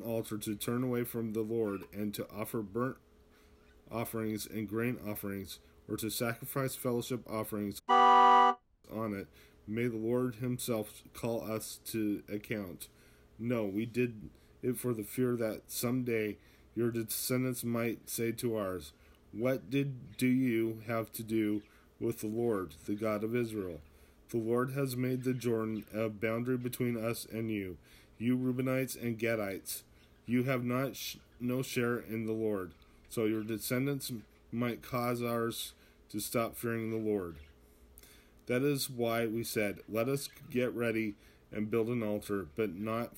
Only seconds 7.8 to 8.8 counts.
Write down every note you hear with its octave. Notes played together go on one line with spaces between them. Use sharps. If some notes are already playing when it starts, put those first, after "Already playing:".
B3 G4 B5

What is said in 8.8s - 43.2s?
on it, May the Lord Himself call us to account. No, we did it for the fear that some day your descendants might say to ours, What did do you have to do with the Lord, the God of Israel? The Lord has made the Jordan a boundary between us and you, you Reubenites and Gadites. You have not sh- no share in the Lord, so your descendants might cause ours to stop fearing the Lord. That is why we said, Let us get ready and build an altar, but not